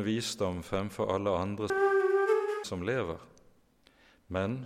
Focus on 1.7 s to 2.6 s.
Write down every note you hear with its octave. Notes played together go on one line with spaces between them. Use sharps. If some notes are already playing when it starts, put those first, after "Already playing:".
Already playing: G4
F#4
G4
A4
G#4
G#4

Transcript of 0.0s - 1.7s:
visdom fremfor alle andre